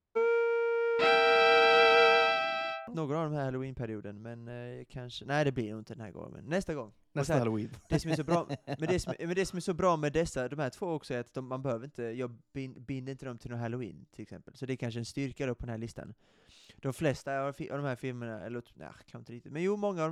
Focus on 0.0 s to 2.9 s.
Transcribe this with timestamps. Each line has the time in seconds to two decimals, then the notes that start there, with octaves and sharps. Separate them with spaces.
0.16 A#4
0.99 E5 G5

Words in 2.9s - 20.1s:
sett någon av de här halloween-perioden, men eh, kanske... Nej, det blir nog inte den här gången, men nästa gång. Nästa sen, halloween. det som är så bra, men det som, men det som är så bra med dessa, de här två också, är att de, man behöver inte, jag bin, binder inte dem till någon halloween till exempel, så det är kanske en styrka då på den här listan. De flesta av, de här filmerna, eller nej, kanske inte riktigt, men jo, många av